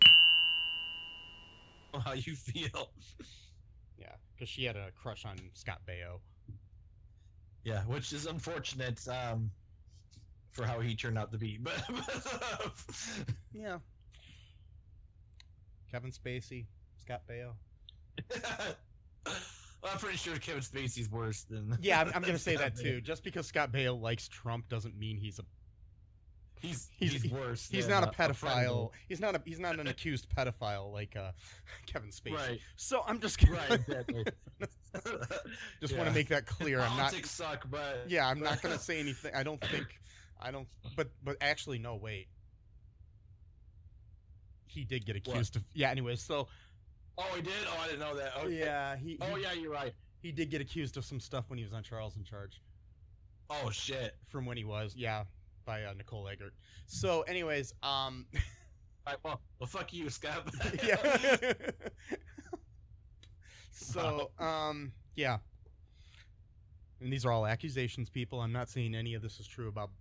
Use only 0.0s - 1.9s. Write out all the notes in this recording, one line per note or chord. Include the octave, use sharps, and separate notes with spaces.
F7 F#7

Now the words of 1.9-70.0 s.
him how you feel. Yeah, because she had a crush on Scott Baio. Yeah, which is unfortunate um, for how he turned out to be. But Yeah. Kevin Spacey, Scott Baio. I'm pretty sure Kevin Spacey's worse than. Yeah, I'm, I'm gonna say that too. Just because Scott Baio likes Trump doesn't mean he's a He's He's- he's, worse. he's than not a pedophile. predator. he's not a he's not an accused pedophile like uh, Kevin Spacey. Right. So I'm just gonna, Right. Exactly. just Yeah. want to make that clear. I'm not. Politics suck, but Yeah, I'm not gonna say anything. I don't think. I don't. But but actually, no. Wait. He did get accused of. Yeah. Anyway, so Oh, he did. Oh, I didn't know that. Oh, yeah, he. Oh, yeah, you're right. He did get accused of some stuff when he was on Charles in Charge. Oh shit. from when he was, yeah, by uh, Nicole Eggert. So, anyways, um, All right, well, well, fuck you, Scott. yeah. so, um, yeah. And these are all accusations, people. I'm not saying any of this is true about